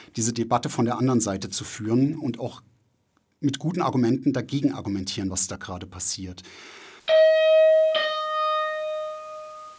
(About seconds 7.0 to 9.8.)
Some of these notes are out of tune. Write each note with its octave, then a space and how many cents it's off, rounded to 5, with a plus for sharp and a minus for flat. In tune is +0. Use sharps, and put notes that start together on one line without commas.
D#5 +30
D#5 -10